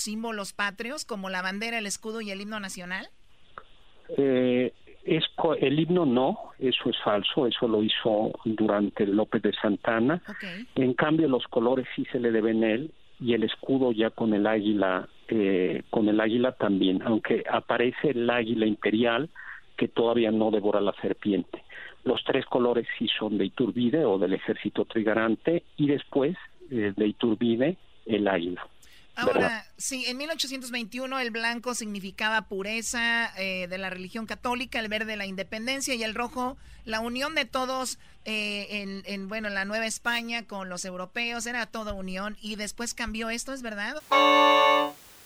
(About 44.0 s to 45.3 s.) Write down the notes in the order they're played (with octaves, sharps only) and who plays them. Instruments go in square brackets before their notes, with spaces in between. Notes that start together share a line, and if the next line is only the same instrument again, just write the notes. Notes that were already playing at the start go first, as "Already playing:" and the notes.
[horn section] D3 D4 C#5 F#5 A5